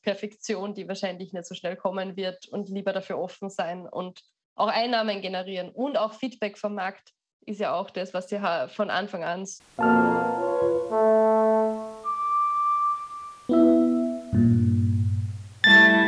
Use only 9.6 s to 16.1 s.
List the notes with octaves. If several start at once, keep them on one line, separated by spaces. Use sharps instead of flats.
F2 B2 A#3 F5 A5 F6
F4 B4 C#5
A3
D6
B3 E4 E5
G2 A#2
G3 A3 E4 A6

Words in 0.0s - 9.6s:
Perfektion, die wahrscheinlich nicht so schnell kommen wird und lieber dafür offen sein und auch Einnahmen generieren und auch Feedback vom Markt ist ja auch das, was ihr von Anfang an